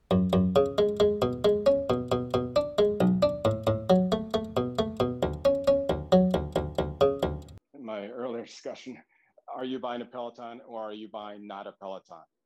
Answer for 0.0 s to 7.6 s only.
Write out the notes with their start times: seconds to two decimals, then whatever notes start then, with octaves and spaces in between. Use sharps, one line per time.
0.11 F#2
0.33 F#2
0.56 C#3
0.78 G#3
1.00 G#3
1.22 B2
1.45 G#3
1.66 C#4
1.90 B2
2.12 B2
2.34 B2
2.56 D4
2.78 G#3
3.01 B1
3.23 D4
3.45 A2
3.67 A2
3.90 F#3
4.12 A3
4.34 A3
4.57 B2
4.79 A3
5.00 B2
5.23 D2
5.45 C#4
5.68 C#4
5.90 D2
6.12 F#3
6.34 D2
6.56 D2
6.79 D2
7.01 C#3
7.23 D2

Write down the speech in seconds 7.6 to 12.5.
my earlier discussion. Are you buying a Peloton or are you buying not a Peloton?